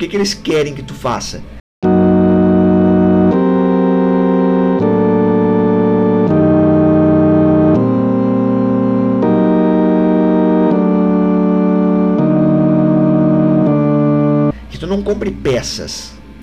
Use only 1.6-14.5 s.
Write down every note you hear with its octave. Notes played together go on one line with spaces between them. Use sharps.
F#2 F#3 A#3 D#4 F#4
F#3 C4 G4 A#4
A2 F#3 A#3 D4 A4
F#2 D#3 A3 D#4 G4
A#2 G3 C4
F#3 A#3 D#4 G4 A#4
F#3 A3 D4
D3 F#3 A#3 D#4
D3 A3 D4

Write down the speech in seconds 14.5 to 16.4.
Que tu não compre peças,